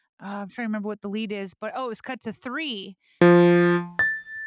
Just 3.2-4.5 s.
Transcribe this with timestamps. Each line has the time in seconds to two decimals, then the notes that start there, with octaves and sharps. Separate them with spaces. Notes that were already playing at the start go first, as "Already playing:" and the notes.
3.21 F3
3.99 A6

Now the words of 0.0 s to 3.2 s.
uh, i'm trying to remember what the lead is but oh it was cut to three